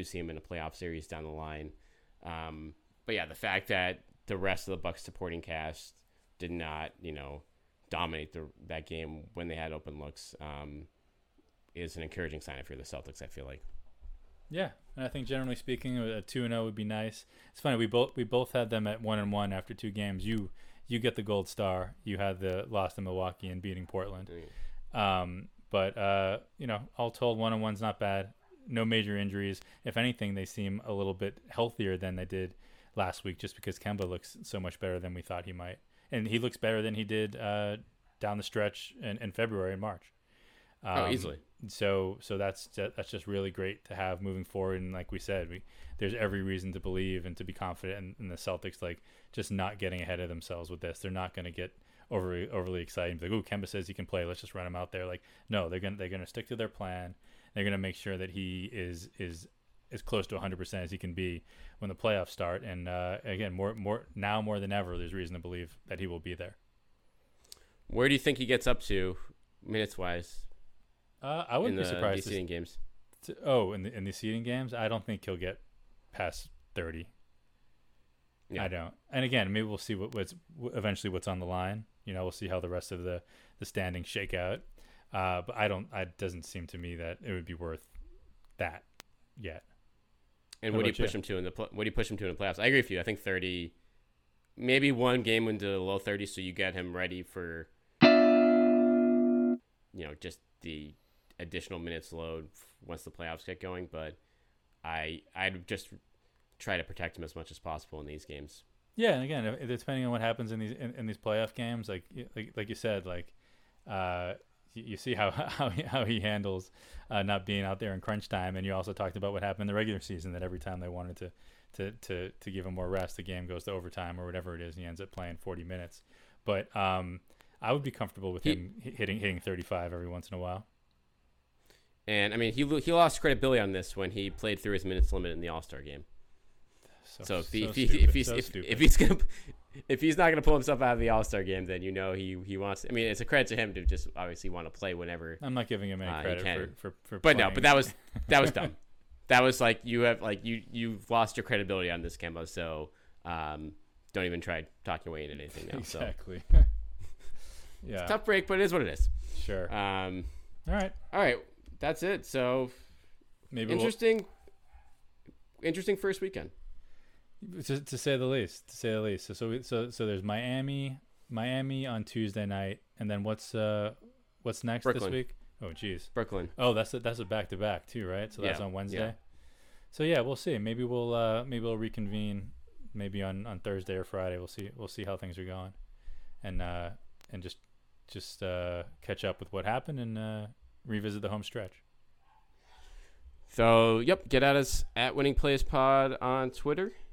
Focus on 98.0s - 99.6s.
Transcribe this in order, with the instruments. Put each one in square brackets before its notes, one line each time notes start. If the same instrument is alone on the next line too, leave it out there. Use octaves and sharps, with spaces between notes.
[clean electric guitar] B3 D4 F4 D5 E5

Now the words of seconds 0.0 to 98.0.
see him in a playoff series down the line. Um, but yeah, the fact that the rest of the Bucks supporting cast did not, you know, dominate the, that game when they had open looks um, is an encouraging sign if you're the Celtics. I feel like. Yeah, and I think generally speaking, a two and zero would be nice. It's funny we both we both had them at one and one after two games. You you get the gold star. You had the loss to Milwaukee and beating Portland. Um, but uh, you know, all told, one and one's not bad. No major injuries. If anything, they seem a little bit healthier than they did last week, just because Kemba looks so much better than we thought he might, and he looks better than he did uh, down the stretch in, in February and March. Oh, Um, easily. So so that's that's just really great to have moving forward. And like we said, we there's every reason to believe and to be confident in, in the Celtics. Like just not getting ahead of themselves with this. They're not going to get overly overly excited. Like, oh, Kemba says he can play. Let's just run him out there. Like, no, they're gonna they're gonna stick to their plan. They're gonna make sure that he is is as close to 100% as he can be when the playoffs start. And uh, again, more more now more than ever, there's reason to believe that he will be there. Where do you think he gets up to minutes wise Uh, I wouldn't the be surprised. to- seeding games? to, oh, in the in the seeding games, I don't think he'll get past thirty. Yeah. I don't. And again, maybe we'll see what, what's wh- eventually what's on the line. You know, we'll see how the rest of the the standings shake out. Uh, but I don't. It doesn't seem to me that it would be worth that yet. And what do you about you? push him to in the what do you push him to in the playoffs? I agree with you. I think thirty, maybe one game into the low thirties, so you get him ready for,